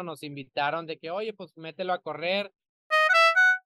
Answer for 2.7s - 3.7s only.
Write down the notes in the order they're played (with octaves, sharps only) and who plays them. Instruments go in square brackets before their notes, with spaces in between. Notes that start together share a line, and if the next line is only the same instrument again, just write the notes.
[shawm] D#5
F#5
E5
F#5